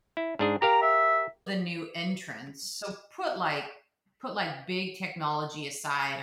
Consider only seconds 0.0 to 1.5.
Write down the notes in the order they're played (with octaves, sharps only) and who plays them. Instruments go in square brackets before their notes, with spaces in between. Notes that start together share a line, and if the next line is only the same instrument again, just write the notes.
[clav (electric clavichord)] E4
G#2 D4 G#4
[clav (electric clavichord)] G4 A#4 F5 [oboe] A#5
[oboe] E5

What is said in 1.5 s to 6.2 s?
the new entrants. So put like put like big technology aside